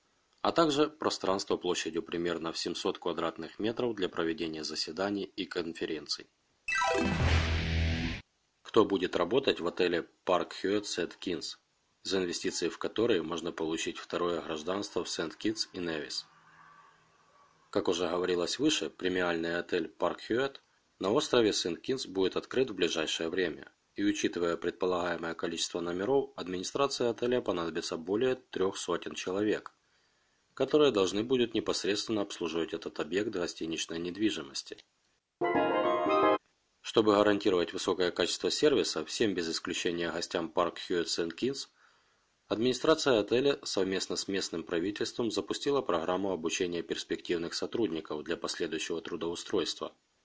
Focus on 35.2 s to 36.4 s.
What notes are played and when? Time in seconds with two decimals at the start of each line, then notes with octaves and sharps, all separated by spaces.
35.41 F4 A4 B4 F5 B5
35.55 C#4 D#4 A#4 G#5 A#5
35.70 C5 A#5 C6
35.84 F4 D#5 C#6
36.06 D#4 G4 C6 D#6 E6
36.23 D#4 A#4 C5 E5 G#5 C6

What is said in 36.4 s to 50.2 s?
Чтобы гарантировать высокое качество сервиса, всем без исключения гостям Park Hyatt St Kitts Администрация отеля совместно с местным правительством запустила программу обучения перспективных сотрудников для последующего трудоустройства.